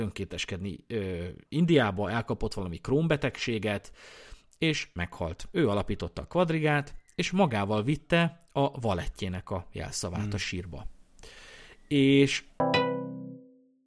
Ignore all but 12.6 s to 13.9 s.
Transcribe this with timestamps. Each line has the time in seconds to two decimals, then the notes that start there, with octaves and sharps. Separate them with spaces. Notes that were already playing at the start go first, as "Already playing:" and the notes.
Already playing: C3 E3 G3
12.74 B4